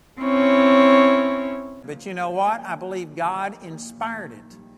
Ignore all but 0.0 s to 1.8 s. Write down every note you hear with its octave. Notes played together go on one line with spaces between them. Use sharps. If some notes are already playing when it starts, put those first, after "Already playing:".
C4 C#4 E4 C#5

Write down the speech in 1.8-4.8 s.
But you know what? I believe God inspired it.